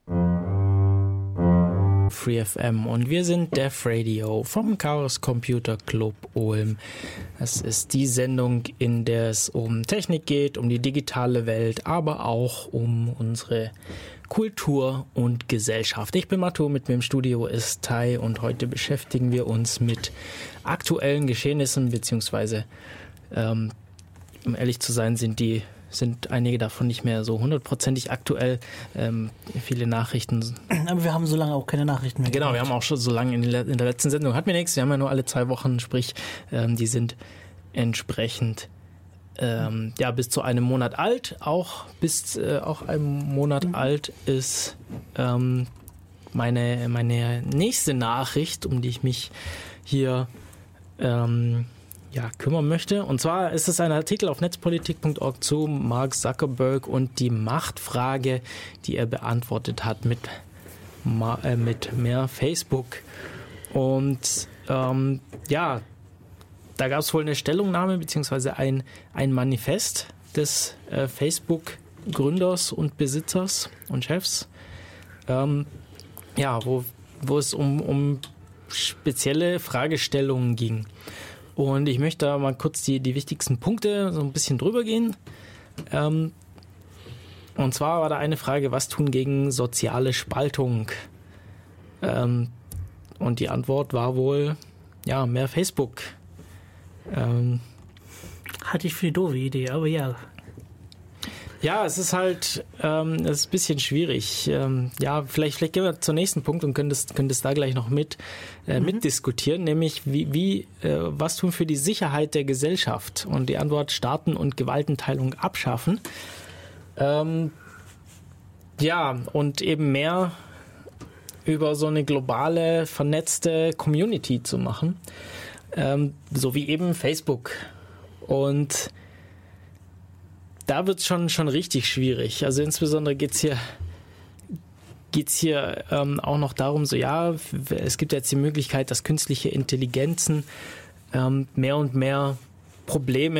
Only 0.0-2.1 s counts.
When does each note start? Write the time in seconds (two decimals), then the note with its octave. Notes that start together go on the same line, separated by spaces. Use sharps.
0.09 F2
0.40 G2
1.36 F2
1.68 G2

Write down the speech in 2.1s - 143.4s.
Free FM und wir sind Def Radio vom Chaos Computer Club Ulm. Es ist die Sendung, in der es um Technik geht, um die digitale Welt, aber auch um unsere Kultur und Gesellschaft. Ich bin Matto, mit mir im Studio ist Tai und heute beschäftigen wir uns mit aktuellen Geschehnissen, beziehungsweise, ähm, um ehrlich zu sein, sind die sind einige davon nicht mehr so hundertprozentig aktuell. Ähm, viele Nachrichten. Aber wir haben so lange auch keine Nachrichten mehr. Genau, gemacht. wir haben auch schon so lange in, in, der letzten Sendung hat mir nichts. Wir haben ja nur alle zwei Wochen, sprich, ähm, die sind entsprechend ähm, ja bis zu einem Monat alt. Auch bis äh, auch einem Monat mhm. alt ist ähm, meine meine nächste Nachricht, um die ich mich hier ähm, ja, kümmern möchte. Und zwar ist es ein Artikel auf netzpolitik.org zu Mark Zuckerberg und die Machtfrage, die er beantwortet hat mit, äh, mit mehr Facebook. Und ähm, ja, da gab es wohl eine Stellungnahme beziehungsweise ein, ein Manifest des äh, Facebook-Gründers und Besitzers und Chefs. Ähm, ja, wo, wo es um, um spezielle Fragestellungen ging. Und ich möchte da mal kurz die, die wichtigsten Punkte so ein bisschen drüber gehen. Ähm, und zwar war da eine Frage, was tun gegen soziale Spaltung? Ähm, und die Antwort war wohl, ja, mehr Facebook. Ähm, Hatte ich für eine doofe Idee, aber ja. Ja, es ist halt ähm, es ist ein bisschen schwierig. Ähm, ja, vielleicht, vielleicht gehen wir zum nächsten Punkt und können das, können das da gleich noch mit äh, mhm. mitdiskutieren, nämlich wie, wie äh, was tun für die Sicherheit der Gesellschaft? Und die Antwort Staaten und Gewaltenteilung abschaffen. Ähm, ja, und eben mehr über so eine globale, vernetzte Community zu machen. Ähm, so wie eben Facebook. Und da wird es schon, schon richtig schwierig. Also insbesondere geht es hier geht's hier ähm, auch noch darum, so ja, es gibt jetzt die Möglichkeit, dass künstliche Intelligenzen ähm, mehr und mehr Probleme